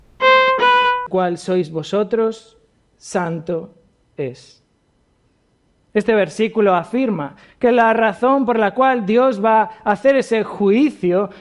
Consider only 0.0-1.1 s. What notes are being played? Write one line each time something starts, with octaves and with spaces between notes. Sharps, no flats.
C5
B4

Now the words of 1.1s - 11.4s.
cual sois vosotros, santo es. Este versículo afirma que la razón por la cual Dios va a hacer ese juicio